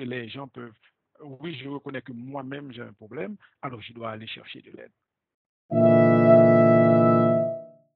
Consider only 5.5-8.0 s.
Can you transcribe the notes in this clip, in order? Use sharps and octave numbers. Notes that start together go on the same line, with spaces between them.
A#2 D3 E3 D#5 E5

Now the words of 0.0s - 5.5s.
les gens peuvent... Oui, je reconnais que moi-même, j'ai un problème, alors je dois aller chercher de l'aide?